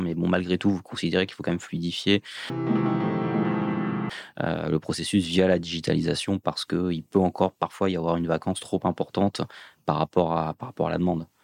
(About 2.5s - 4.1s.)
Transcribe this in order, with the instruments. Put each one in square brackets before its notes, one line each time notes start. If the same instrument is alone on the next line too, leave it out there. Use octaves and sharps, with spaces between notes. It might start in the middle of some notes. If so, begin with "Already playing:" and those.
Already playing: [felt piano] C3 [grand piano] E3
[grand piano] D#3 [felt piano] F3 G#3 C4 D#4
[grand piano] E3
D#3
[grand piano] A2 [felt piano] C3
[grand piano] G#2
[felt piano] F3 G#3 C4 D#4
[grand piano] G2
[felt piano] C3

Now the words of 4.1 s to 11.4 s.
le processus via la digitalisation parce qu'il peut encore parfois y avoir une vacance trop importante par rapport à, rapport à la demande.